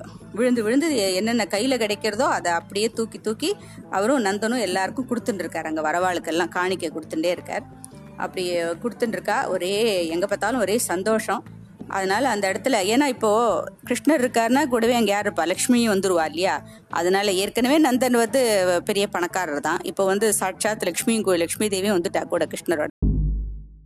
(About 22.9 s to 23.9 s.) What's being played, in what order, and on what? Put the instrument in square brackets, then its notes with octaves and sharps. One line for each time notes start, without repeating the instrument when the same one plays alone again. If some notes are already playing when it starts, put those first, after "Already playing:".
[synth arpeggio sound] G#1